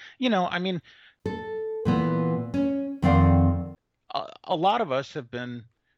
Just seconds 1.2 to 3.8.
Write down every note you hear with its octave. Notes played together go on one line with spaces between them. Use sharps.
A4
A#2 E3 B3
C#4
F2 D#3 C4 D5 F5 F#5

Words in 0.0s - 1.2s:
You know, I mean,